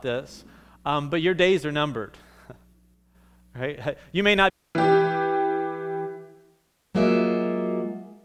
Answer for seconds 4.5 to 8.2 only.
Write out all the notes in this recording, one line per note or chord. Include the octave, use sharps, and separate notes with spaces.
E3 G4
F#3 G#3 A#3 F4 F#4 E5